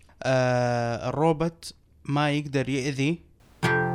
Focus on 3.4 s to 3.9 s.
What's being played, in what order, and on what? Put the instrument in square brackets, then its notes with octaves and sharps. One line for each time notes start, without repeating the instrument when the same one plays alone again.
[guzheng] F2 C3 F3 G4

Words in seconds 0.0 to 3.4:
آه الروبوت ما يقدر يأذي